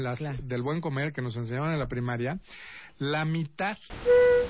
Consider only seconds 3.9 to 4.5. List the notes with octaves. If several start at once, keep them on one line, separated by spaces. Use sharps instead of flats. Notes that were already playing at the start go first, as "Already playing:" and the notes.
B4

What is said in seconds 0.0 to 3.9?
las, claro. del buen comer, que nos enseñaron en la primaria, la mitad